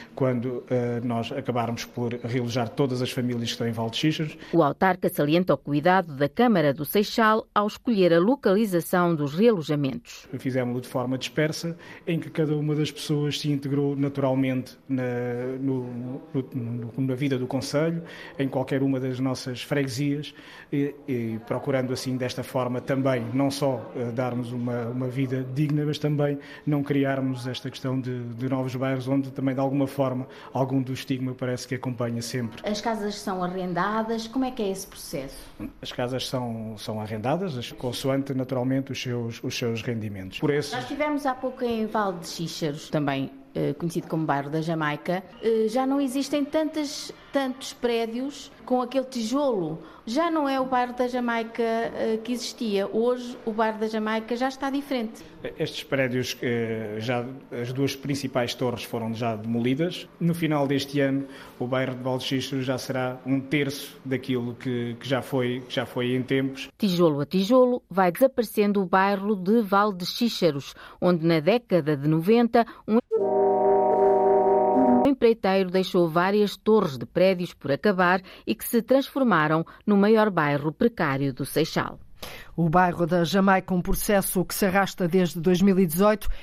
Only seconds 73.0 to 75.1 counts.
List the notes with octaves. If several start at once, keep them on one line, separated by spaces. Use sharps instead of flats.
A4
B2 G3 D#4 F#4 G4
A4
G4
C4
B3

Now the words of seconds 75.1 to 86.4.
empreiteiro deixou várias torres de prédios por acabar e que se transformaram no maior bairro precário do Seixal. O bairro da Jamaica, um processo que se arrasta desde 2018.